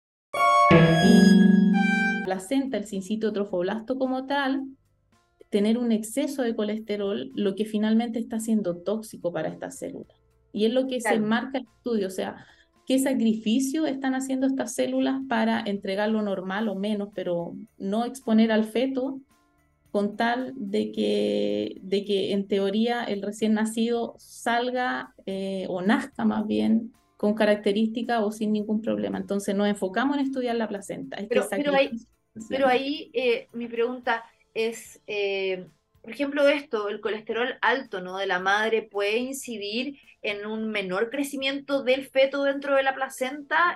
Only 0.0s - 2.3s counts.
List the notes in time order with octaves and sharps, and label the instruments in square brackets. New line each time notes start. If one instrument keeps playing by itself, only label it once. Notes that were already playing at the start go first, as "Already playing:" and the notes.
[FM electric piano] D5 F5 [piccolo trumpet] C#6
[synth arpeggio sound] E3 [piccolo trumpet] G#6
[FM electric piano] F#3 G#3 A#3
[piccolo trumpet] G5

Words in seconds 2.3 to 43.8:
placenta, el sincito trofoblasto como tal, tener un exceso de colesterol, lo que finalmente está siendo tóxico para estas células. Y es lo que se marca el estudio, o sea, qué sacrificio están haciendo estas células para entregar lo normal o menos, pero no exponer al feto con tal de que, de que en teoría el recién nacido salga eh, o nazca más bien con características o sin ningún problema. Entonces nos enfocamos en estudiar la placenta. Pero, pero, ahí, eh, mi pregunta es, eh, por ejemplo, esto, el colesterol alto ¿no? de la madre puede incidir en un menor crecimiento del feto dentro de la placenta,